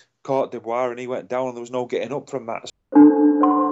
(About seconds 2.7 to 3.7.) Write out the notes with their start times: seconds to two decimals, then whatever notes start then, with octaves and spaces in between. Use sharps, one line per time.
2.92 D4 A4 C5
3.41 C5 F#5 C6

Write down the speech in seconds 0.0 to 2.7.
caught Dubois, and he went down, and there was no getting up from that.